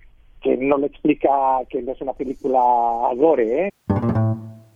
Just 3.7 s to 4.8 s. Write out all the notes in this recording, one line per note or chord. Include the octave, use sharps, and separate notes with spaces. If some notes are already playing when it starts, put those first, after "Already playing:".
G2
B2
A#2
F#2
A2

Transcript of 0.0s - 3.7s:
que no lo explica que no es una película gore ¿eh?